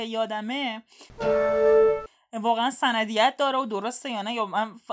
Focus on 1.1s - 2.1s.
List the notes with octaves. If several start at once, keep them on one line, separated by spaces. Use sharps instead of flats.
D#3 A3 A4 D5 F5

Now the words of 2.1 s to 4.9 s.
واقعا سندیت داره و درسته یا نه یا من